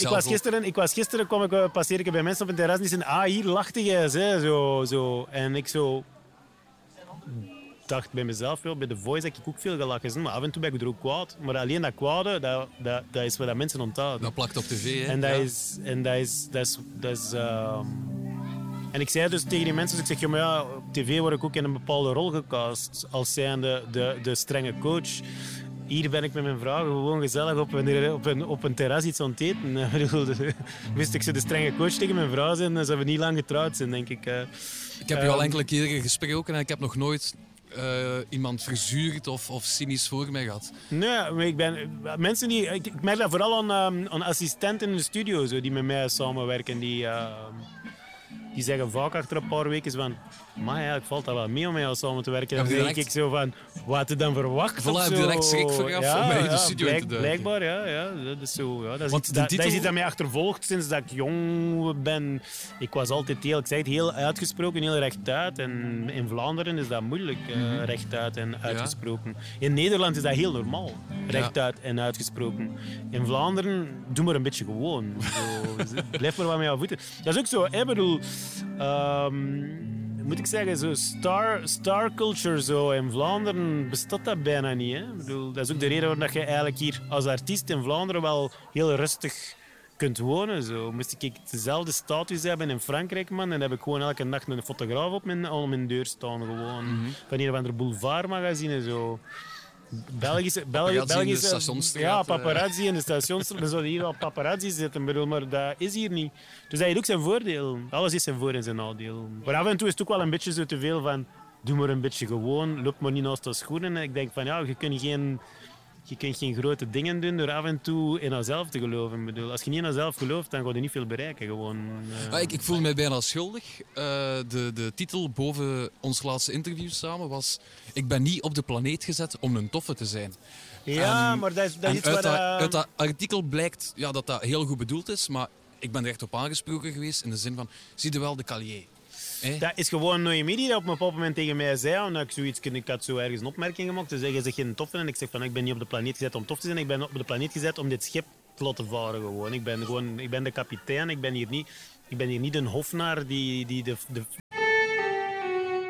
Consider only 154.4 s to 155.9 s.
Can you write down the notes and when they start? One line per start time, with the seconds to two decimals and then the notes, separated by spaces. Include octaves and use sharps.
154.54 A4
154.98 G4
155.42 F#4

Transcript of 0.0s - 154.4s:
ik, was gisteren, ik was gisteren, kwam ik, eh, passeer ik bij mensen op een terras die zeiden, ah, hier lachte jij zo, zo. En ik zo dacht bij mezelf, wel, bij The Voice heb ik ook veel gelachen, maar af en toe ben ik er ook kwaad. Maar alleen dat kwade, dat, dat, dat is wat dat mensen onthouden. Dat plakt op tv, hè. En dat Ja. is... En dat is, dat is, dat is ehm, En ik zei dus tegen die mensen, dus ik zeg, ja, maar ja, op tv word ik ook in een bepaalde rol gecast. Als zijnde de, de strenge coach. Hier ben ik met mijn vrouw gewoon gezellig op een, op een, op een terras iets aan het eten. Wist ik ze de strenge coach tegen mijn vrouw zijn, dan zouden we niet lang getrouwd zijn, denk ik. eh. Ik heb je al Ehm, enkele keren gesproken en ik heb nog nooit eh, iemand verzuurd of, of cynisch voor mij gehad. Nee, ik ben... Mensen die... Ik, merk dat vooral aan, ehm, aan assistenten in de studio, zo, die met mij samenwerken. Die, ehm, die zeggen vaak achter een paar weken van... Maar eigenlijk valt dat wel mee om met jou samen te werken. Dan denk direct- ik zo van... Wat je dan verwacht? Voilà, heb je direct schrik vooraf om bij de studio te duiken? Blijkbaar, ja. ja dat is, zo, ja. Dat is, Want iets, dat, titel- dat is iets dat mij achtervolgt sinds dat ik jong ben. Ik was altijd heel, ik zei het, heel uitgesproken, heel rechtuit. En in Vlaanderen is dat moeilijk, Mhm. rechtuit en uitgesproken. In Nederland is dat heel normaal, rechtuit en uitgesproken. In Vlaanderen, doe maar een beetje gewoon. Zo, blijf maar wat met jouw voeten. Dat is ook zo, ik bedoel... ehm, moet ik zeggen, zo star, star culture zo in Vlaanderen bestaat dat bijna niet. Hè? Ik bedoel, dat is ook de reden waarom dat je eigenlijk hier als artiest in Vlaanderen wel heel rustig kunt wonen. Zo. Moest ik dezelfde status hebben in Frankrijk, man, dan heb ik gewoon elke nacht een fotograaf op mijn, op mijn deur staan. Gewoon. Van een of ander boulevardmagazine. Zo. Belgische, de Belgische, ja, eh. paparazzi in de stationsstraat. Er zouden hier al paparazzi zitten, bedoel, maar dat is hier niet. Dus dat heeft ook zijn voordeel. Alles heeft zijn voor- en zijn nadeel. Maar af en toe is het ook wel een beetje zo te veel van... Doe maar een beetje gewoon, loop maar niet naast de schoenen. En ik denk van, ja, je kunt geen... Je kunt geen grote dingen doen door af en toe in jezelf te geloven. Ik bedoel, als je niet in jezelf gelooft, dan ga je niet veel bereiken. Gewoon. Ah, ik, ik voel mij bijna schuldig. Eh, de, de titel boven ons laatste interview samen was... Ik ben niet op de planeet gezet om een toffe te zijn. ja, maar dat is, dat is iets uit, dat, eh, uit dat artikel blijkt ja, dat dat heel goed bedoeld is, maar ik ben er echt op aangesproken geweest in de zin van, zie je wel de calier? Dat is gewoon nieuwe media dat op een bepaald moment tegen mij zei. Omdat ik zoiets, ik had zo ergens een opmerking gemaakt. Ze zeggen, zeg geen toffe. En ik zeg van, ik ben niet op de planeet gezet om tof te zijn. Ik ben op de planeet gezet om dit schip te laten varen gewoon. Ik ben gewoon, ik ben de kapitein. Ik ben hier niet, ik ben hier niet een hofnaar die, die de, de,